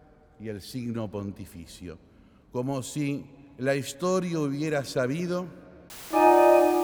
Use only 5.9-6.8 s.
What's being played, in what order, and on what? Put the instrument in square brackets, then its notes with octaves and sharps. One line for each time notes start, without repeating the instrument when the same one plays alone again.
[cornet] D#4 [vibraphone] F4 F#5 [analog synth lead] D5 [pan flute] G#5